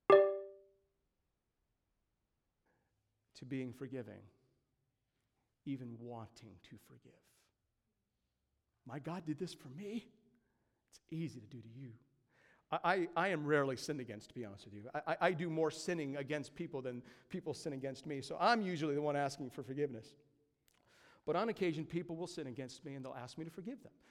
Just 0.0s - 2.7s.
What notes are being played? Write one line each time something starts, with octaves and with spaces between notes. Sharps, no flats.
G4 D5